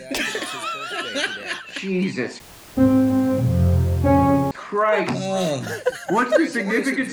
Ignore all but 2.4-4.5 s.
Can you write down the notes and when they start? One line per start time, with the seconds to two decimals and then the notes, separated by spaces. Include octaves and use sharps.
2.77 G#2 C4
3.09 C4
3.40 F2 C3
4.04 F2 C#3 C#4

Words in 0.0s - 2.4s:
out it's his birthday today. Jesus